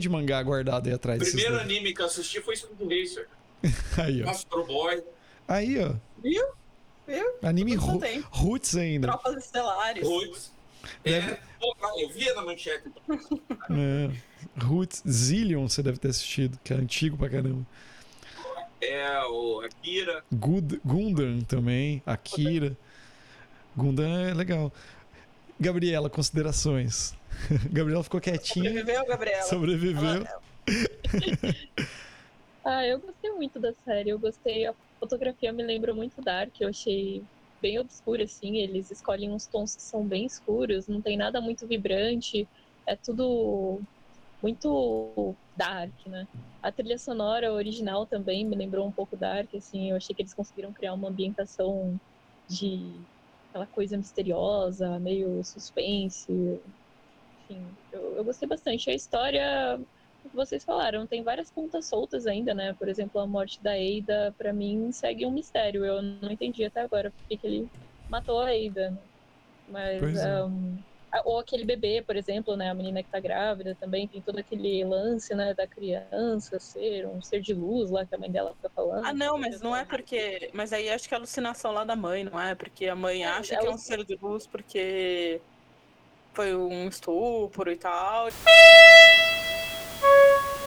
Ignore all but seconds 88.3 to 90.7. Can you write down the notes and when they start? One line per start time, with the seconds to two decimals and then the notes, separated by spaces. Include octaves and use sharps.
88.47 E5
90.03 C#5